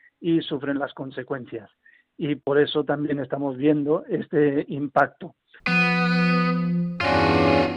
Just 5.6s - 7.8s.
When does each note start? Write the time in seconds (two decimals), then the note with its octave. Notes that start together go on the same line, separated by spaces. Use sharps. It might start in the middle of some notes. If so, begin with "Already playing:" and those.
5.67 F3 B3
7.01 E2 G2 C#4 D4 F4 F#4